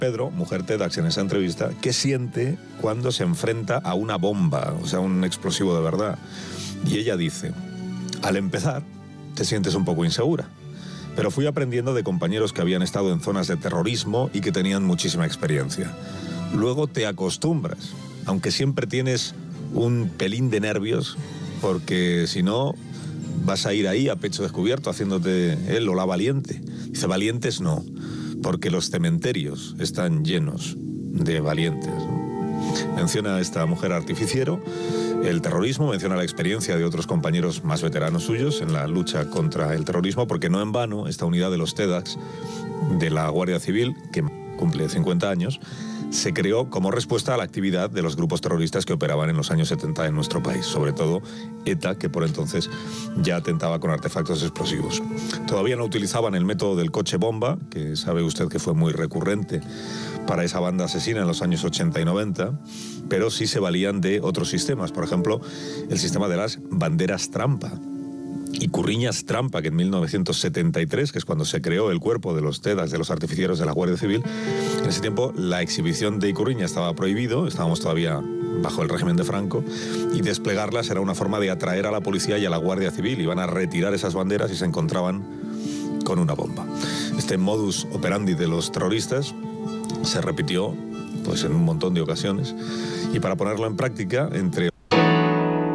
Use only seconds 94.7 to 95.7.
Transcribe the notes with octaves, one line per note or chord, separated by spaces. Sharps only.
E3 F#3 A3 B3 D4 D#4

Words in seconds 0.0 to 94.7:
Pedro, mujer TEDx en esa entrevista, qué siente cuando se enfrenta a una bomba, o sea, un explosivo de verdad. Y ella dice, al empezar, te sientes un poco insegura. Pero fui aprendiendo de compañeros que habían estado en zonas de terrorismo y que tenían muchísima experiencia. Luego te acostumbras, aunque siempre tienes un pelín de nervios, porque si no vas a ir ahí a pecho descubierto haciéndote él o la valiente. Dice, valientes no, porque los cementerios están llenos de valientes. Menciona a esta mujer artificiero. El terrorismo, menciona la experiencia de otros compañeros más veteranos suyos en la lucha contra el terrorismo, porque no en vano esta unidad de los TEDx de la Guardia Civil, que cumple 50 años, se creó como respuesta a la actividad de los grupos terroristas que operaban en los años 70 en nuestro país, sobre todo ETA, que por entonces ya atentaba con artefactos explosivos. Todavía no utilizaban el método del coche bomba, que sabe usted que fue muy recurrente para esa banda asesina en los años 80 y 90, pero sí se valían de otros sistemas, por ejemplo, el sistema de las banderas trampa, y Curriñas Trampa, que en 1973, que es cuando se creó el cuerpo de los TEDAS, de los artificieros de la Guardia Civil, en ese tiempo la exhibición de Icurriña estaba prohibido, estábamos todavía bajo el régimen de Franco, y desplegarlas era una forma de atraer a la policía y a la Guardia Civil. Iban a retirar esas banderas y se encontraban con una bomba. Este modus operandi de los terroristas se repitió pues en un montón de ocasiones. Y para ponerlo en práctica, entre